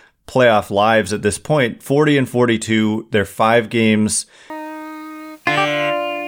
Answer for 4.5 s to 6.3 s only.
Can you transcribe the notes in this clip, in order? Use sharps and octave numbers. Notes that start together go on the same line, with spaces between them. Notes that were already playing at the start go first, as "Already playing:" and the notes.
Already playing: D#4
D3 F4
G4
F4